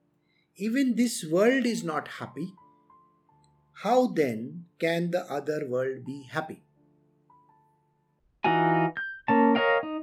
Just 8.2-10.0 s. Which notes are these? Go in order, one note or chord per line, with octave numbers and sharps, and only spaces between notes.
E3 D#4 F4 F#4 G#5
G6
A#3 C#4 A5
A#4 C#5 D#5 F5 G5
D#4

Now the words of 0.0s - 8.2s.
even this world is not happy. How then can the other world be happy?